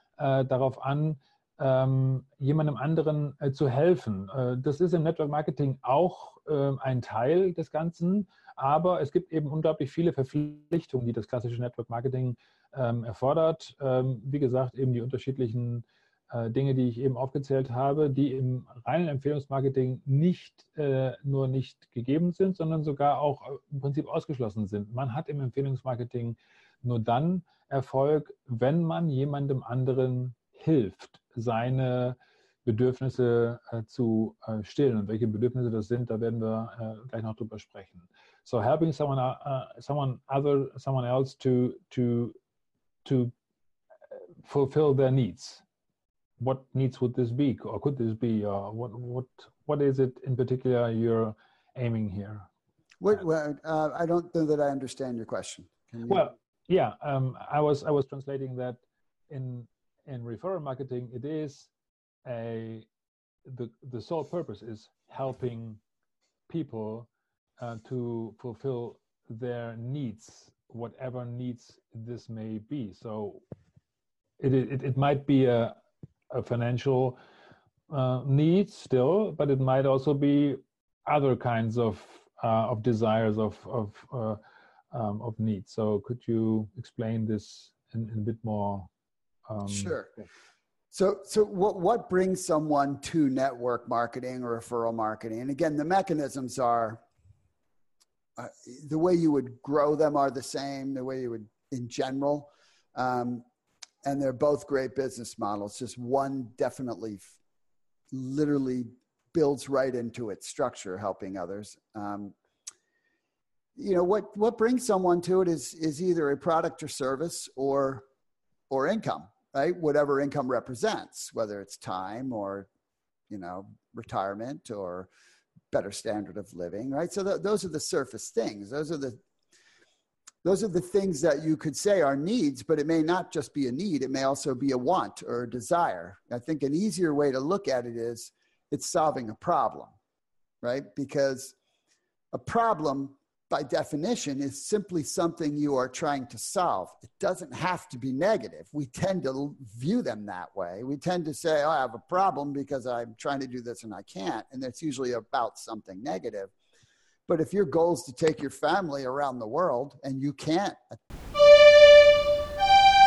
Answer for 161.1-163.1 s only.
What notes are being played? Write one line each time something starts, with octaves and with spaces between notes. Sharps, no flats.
D5
G5